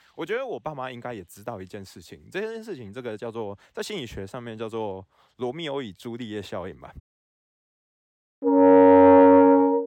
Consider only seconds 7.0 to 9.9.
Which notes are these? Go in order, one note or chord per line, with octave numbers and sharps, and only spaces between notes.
C#4 A#4